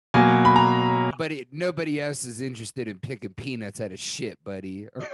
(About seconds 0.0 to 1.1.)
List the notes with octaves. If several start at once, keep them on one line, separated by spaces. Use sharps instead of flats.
B2 F#3 A#3 G#5
B5
A#5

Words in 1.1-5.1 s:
nobody nobody else is interested in picking peanuts out of shit, buddy.